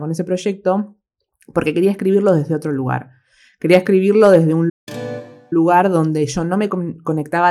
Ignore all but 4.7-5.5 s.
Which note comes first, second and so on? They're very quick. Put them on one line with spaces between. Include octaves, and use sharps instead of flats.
D3 A#2 B3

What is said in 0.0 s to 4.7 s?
con ese proyecto porque quería escribirlo desde otro lugar. Quería escribirlo desde un